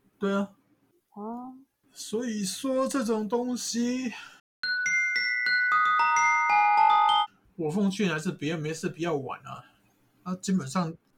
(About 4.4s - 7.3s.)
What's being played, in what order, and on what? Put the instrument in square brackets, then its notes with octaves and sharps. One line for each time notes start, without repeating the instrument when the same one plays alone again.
[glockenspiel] F#6
C7
B6
F#6
D#6
D#6
A#5
C7
G#5
A5
D#6
G7